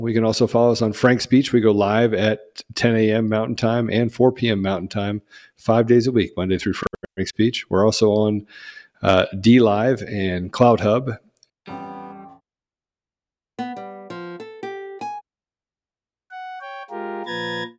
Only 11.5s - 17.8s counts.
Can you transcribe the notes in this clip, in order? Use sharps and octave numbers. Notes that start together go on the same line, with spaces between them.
A1 F2 G3 B3 G5
B3
G3
F3
A4
G4
G#5
F#5
C#5 G5
G#3 F4 G4 A#4
A#2 F3 B4 A#5 G#6 A6